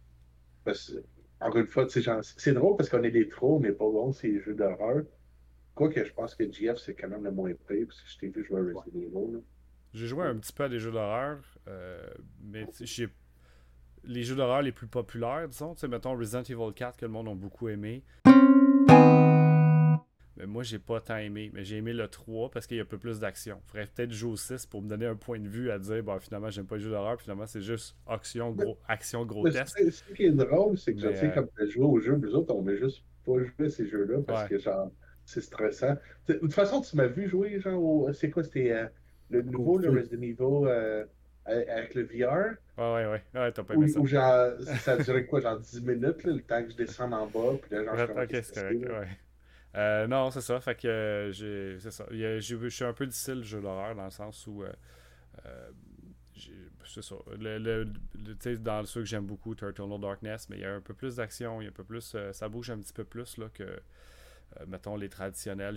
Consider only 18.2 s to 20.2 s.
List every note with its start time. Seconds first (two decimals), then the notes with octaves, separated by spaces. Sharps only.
18.27 C4 C#4
18.89 D#3 B3 C4 G#5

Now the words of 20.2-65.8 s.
mais moi j'ai pas tant aimé, mais j'ai aimé le 3 parce qu'il y a un peu plus d'action. Faudrait peut-être jouer au 6 pour me donner un point de vue à dire, bon, finalement j'aime pas les jeux d'horreur, finalement c'est juste action, gros, action grotesque. Ce qui est drôle, c'est que je sais, comme tu joué au jeu, nous autres, on veut juste pas jouer à ces jeux-là parce que genre, c'est stressant. De toute façon, tu m'as vu jouer, genre, c'est quoi, c'était euh, le nouveau, le Resident Evil. Euh, avec le VR. Ouais, ouais, ouais. ouais t'as pas aimé ça. genre, ça durait quoi, genre 10 minutes, là, le temps que je descende en bas, puis là, genre, je Ok, c'est correct, ouais. Euh, non, c'est ça. Fait que euh, j'ai. C'est ça. Je suis un peu difficile le jeu d'horreur dans le sens où. Euh, euh c'est ça. Le, le, le dans ceux que j'aime beaucoup, Turtle No Darkness, mais il y a un peu plus d'action, il y a un peu plus. ça bouge un petit peu plus là, que. mettons les traditionnels.